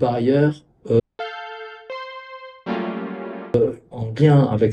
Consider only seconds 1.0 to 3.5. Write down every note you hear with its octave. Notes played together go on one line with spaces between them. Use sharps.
A4 F5 G6
C5 C6
F#3 G3 A3 A#3 C#4 F4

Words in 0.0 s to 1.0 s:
par ailleurs,